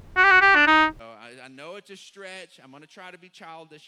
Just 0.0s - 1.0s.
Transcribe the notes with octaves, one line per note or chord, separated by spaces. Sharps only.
F#4
G4
F#4
G4
D4
D#4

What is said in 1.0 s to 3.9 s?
I, I know it's a stretch. I'm gonna try to be childish